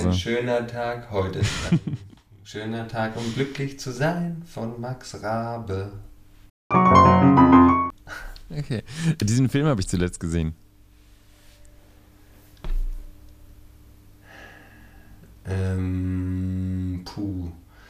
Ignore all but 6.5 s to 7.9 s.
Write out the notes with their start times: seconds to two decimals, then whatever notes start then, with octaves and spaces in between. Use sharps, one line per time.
6.71 D6
6.74 F#3 C#6
6.85 C#6
6.90 F#1 C6
7.05 F#3
7.21 C#3
7.37 F2 B5
7.52 F2 C6
7.68 C#6